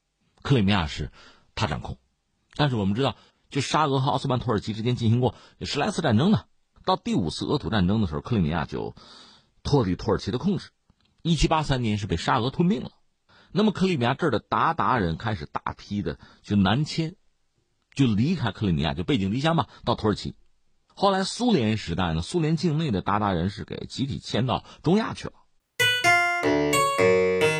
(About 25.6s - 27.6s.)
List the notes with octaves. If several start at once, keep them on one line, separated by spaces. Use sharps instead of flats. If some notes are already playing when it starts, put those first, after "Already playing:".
B4
F4
D2
C#5
F#2
D#3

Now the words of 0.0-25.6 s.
克里米亚是他掌控。但是我们知道。就沙俄和奥斯曼土耳其之间进行过十来次战争呢，到第五次俄土战争的时候，克里米亚就脱离土耳其的控制。一七八三年是被沙俄吞并了。那么克里米亚这儿的鞑靼人开始大批的就南迁，就离开克里米亚，就背井离乡嘛，到土耳其。后来苏联时代呢，苏联境内的鞑靼人是给集体迁到中亚去了。